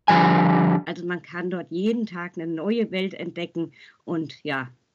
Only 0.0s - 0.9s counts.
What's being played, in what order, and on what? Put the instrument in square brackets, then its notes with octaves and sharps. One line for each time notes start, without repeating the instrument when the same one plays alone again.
[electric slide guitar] D3 F3 G3 G#5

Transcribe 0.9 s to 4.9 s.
Also man kann dort jeden Tag eine neue Welt entdecken und ja,